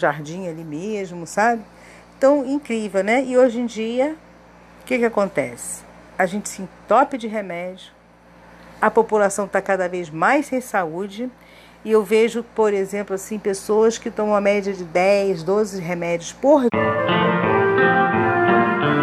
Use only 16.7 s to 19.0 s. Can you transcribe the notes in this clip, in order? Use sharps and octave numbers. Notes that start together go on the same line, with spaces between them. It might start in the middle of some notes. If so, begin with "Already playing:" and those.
A2 D5
C5
F3 A3
A#4
A2 G4
F3 C4
A2 F4
G3 A#3
D3 E4